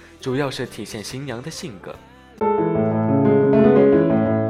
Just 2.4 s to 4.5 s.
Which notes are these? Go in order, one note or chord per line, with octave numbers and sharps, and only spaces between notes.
G#3 A4
E3
A2
A2
C#3
G#3
C#3
A3
G#3
B3
G#3 C#4
E3
A2
A2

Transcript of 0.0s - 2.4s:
主要是体现新娘的性格，